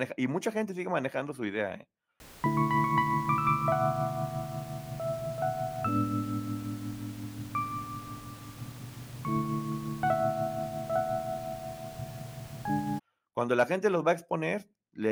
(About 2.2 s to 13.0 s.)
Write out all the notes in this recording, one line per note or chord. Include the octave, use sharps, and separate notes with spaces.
D3 A3 E4 B5
C#6
B5
C#6
B5
D6
E6
D6
E5
F#5
E5
E5
F#5
A2 G#3 B3 D4 E6
D6
D3 A3 E4 C#6
F#5
E5
E5
F#5
D3 G#3 D4 G#5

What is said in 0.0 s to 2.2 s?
y mucha gente sigue manejando su idea.